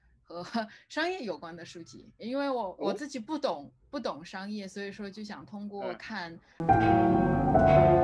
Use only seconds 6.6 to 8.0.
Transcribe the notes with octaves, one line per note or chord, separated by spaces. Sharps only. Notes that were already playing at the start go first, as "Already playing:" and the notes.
Already playing: E3
A2 F5 G5
F#3
G1
F#2
G5
D2 E5 F#5
F3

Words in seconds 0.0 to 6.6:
和 商业有关的书籍，因为我我自己不懂不懂商业，所以说就想通过看